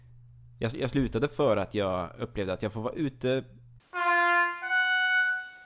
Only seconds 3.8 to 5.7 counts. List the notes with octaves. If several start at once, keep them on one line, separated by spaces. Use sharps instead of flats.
F4
F#5